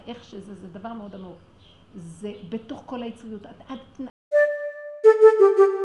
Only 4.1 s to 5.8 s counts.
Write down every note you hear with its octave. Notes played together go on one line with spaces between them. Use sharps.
D5
A4
A4
G4
G4